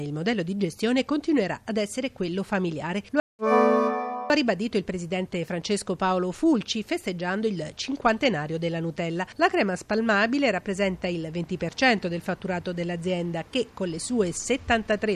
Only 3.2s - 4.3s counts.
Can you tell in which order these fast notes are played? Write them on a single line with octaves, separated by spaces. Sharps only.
A3 D5 B3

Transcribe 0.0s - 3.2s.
il modello di gestione continuerà ad essere quello familiare. Lo